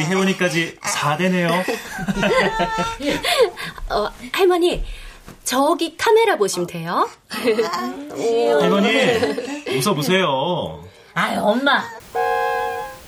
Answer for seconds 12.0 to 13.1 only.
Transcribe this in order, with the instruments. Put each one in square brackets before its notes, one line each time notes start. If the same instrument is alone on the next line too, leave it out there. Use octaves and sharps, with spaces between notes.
[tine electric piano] A#4 F#5 [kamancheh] C5 G#5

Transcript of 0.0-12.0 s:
혜원이까지 4대네요. 어, 할머니, 저기 카메라 보시면 돼요. 할머니, 웃어보세요. 아유, 엄마,